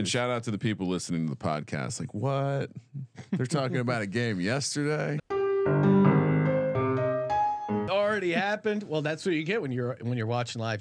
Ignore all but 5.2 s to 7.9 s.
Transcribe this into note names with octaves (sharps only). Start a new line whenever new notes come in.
G4
G1
G3
G#1
C5
C3
D#5
G#5
G#2